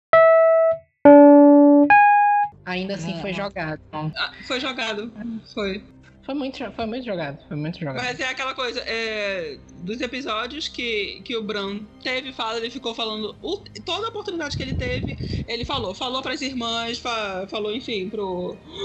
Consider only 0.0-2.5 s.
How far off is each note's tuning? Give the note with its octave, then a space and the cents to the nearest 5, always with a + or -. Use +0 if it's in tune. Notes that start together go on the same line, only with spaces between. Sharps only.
E5 -15
D4 -30
G#5 -15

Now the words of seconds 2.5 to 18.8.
Ainda assim foi jogado. Ah, foi jogado. Foi. Foi muito, foi muito jogado, foi muito jogado. Mas é aquela coisa, é, dos episódios que, que o Bran teve fala, ele ficou falando o, toda a oportunidade que ele teve, ele falou. Falou para as irmãs, fa, falou, enfim, pro,